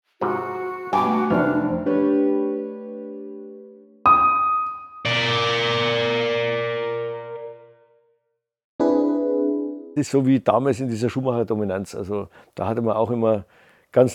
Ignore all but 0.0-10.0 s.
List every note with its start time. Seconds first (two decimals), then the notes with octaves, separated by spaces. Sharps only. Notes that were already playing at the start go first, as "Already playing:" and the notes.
0.21 G#2 C3 F3 F#4
0.93 G2 B2 G5 G#5 D6
1.06 A3 F#4
1.30 F1 E3 C4 D4 F6
1.86 A3 D4 G4 B4 C#5
4.06 D#6
5.05 A#4 D5
8.80 C4 D4 E4 G#4 B4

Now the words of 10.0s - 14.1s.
ist so wie damals in dieser Schumacher-Dominanz. Also da hatte man auch immer ganz